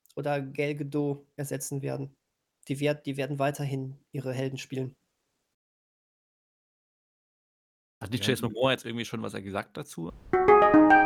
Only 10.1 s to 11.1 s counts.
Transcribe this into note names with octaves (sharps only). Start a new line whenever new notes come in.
F#4
G#4
D#5
D#4
G5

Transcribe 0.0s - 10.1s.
oder Gal Gadot ersetzen werden. Die, werd, die werden weiterhin ihre Helden spielen. Hat nicht ja. Jason Momoa jetzt irgendwie schon was er gesagt dazu?